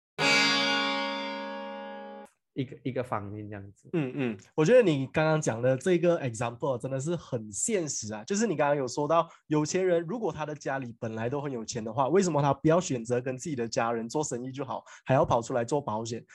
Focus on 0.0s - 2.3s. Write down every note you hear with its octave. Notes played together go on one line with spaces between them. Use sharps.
G#3 A#3 C#4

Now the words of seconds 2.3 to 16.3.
一个一个方面这样子，嗯嗯，我觉得你刚刚讲的这个 example 真的是很现实啊。就是你刚刚有说到，有钱人如果他的家里本来都很有钱的话，为什么他不要选择跟自己的家人做生意就好，还要跑出来做保险？